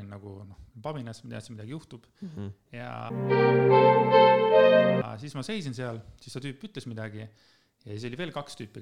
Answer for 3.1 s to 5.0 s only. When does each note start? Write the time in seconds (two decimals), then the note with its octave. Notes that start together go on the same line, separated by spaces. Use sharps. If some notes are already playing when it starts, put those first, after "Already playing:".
Already playing: C3 G3 A#3
3.30 G4 A#4
3.71 A4 C5
4.11 A4 C5
4.52 C3 F#3 A#3 C5 D#5